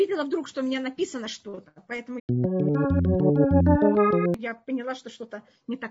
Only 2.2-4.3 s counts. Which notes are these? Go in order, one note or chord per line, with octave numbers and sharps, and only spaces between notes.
B2
F#3
D3
C#4
F2
F#3
D3
C#4
F2
D4
G#3
G#4
F3